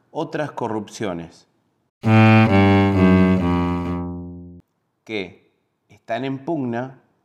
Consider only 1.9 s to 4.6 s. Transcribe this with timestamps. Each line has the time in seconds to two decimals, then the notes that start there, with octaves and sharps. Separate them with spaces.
2.06 A2
2.50 G2
2.96 F#2
3.41 F2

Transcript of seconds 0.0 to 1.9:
otras corrupciones